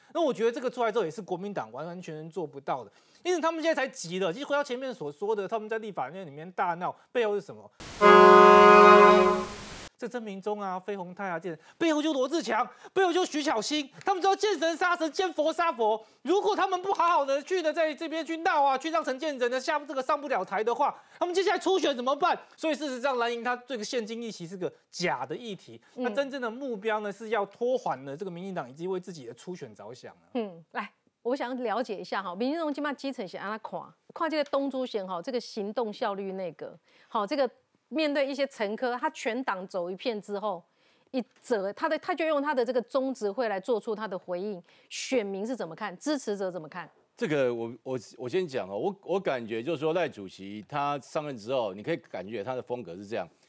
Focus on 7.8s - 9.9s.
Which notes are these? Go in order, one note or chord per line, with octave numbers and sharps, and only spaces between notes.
F#3 G#3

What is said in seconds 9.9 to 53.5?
这曾明忠啊、费鸿泰啊，这背后就罗志强，背后就徐小新。他们知道见神杀神，见佛杀佛。如果他们不好好的去的在这边去闹啊，去让陈建仁呢下这个上不了台的话，他们接下来初选怎么办？所以事实上，蓝营他这个现金议题是个假的议题。那真正的目标呢，是要拖缓了这个民进党以及为自己的初选着想啊。嗯，来。我想了解一下哈，民进党起码基层是安他看，看这个东珠贤哈，这个行动效率那个好，这个面对一些乘客，他全党走一片之后，一则他的他就用他的这个中执会来做出他的回应，选民是怎么看，支持者怎么看？这个我我我先讲哦，我我感觉就是说赖主席他上任之后，你可以感觉他的风格是这样，